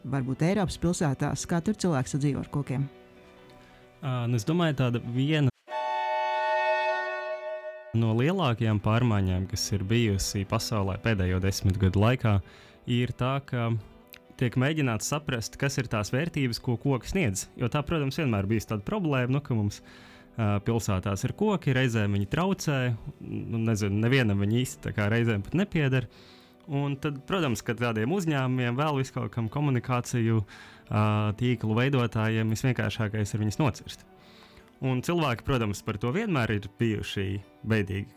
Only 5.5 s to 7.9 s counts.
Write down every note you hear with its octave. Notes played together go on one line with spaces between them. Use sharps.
F#4 D#5 A5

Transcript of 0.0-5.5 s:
varbūt Eiropas pilsētās, kā tur cilvēks sadzīvo ar kokiem? Uh, es domāju, tāda viena